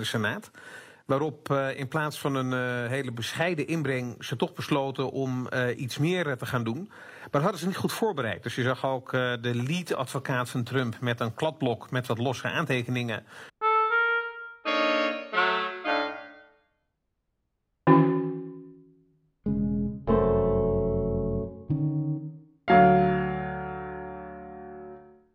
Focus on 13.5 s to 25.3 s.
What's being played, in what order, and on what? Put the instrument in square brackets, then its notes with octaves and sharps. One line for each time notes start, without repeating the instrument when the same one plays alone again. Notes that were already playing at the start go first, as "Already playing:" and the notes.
[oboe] A4
A#4
[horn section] A#3 D4 D#4 A4 C#5
F#3 A3
A2 D4 D#4 F5
[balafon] D#3 E3 C#4 E4 F#4
[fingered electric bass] E1 C#3 G#3
[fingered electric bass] F1 [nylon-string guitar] F#2 A3 C5
[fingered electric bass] D3 D#3 C#4
[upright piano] D2 F#3 F5